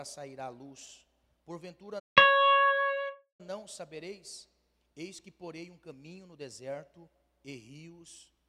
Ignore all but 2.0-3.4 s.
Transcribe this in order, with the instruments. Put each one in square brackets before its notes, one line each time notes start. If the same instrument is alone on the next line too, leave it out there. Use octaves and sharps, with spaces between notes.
[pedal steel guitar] C#5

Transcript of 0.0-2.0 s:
sairá a luz. Porventura